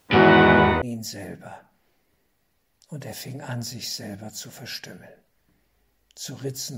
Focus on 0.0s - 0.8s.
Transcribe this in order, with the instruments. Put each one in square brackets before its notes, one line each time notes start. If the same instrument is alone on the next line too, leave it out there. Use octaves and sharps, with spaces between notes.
[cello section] E2 [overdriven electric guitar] G#2 [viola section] D#3 B4 F#5 [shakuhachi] F#4